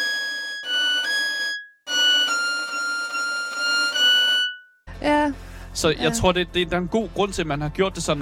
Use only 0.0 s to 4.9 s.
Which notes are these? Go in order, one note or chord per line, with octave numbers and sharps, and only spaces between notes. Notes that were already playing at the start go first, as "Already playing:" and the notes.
Already playing: G#6
F#6
G#6
F#6
F6
F6
F6
F6
F#6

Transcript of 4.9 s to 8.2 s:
Ja, Så jeg Ja. tror, det, det, der er en god grund til, at man har gjort det sådan,